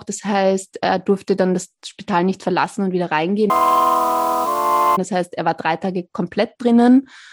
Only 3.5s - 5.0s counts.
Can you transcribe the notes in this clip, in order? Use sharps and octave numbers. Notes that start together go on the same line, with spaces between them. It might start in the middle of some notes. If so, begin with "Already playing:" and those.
Already playing: G#3 B3 E4 C6
A3 D4 F4 C6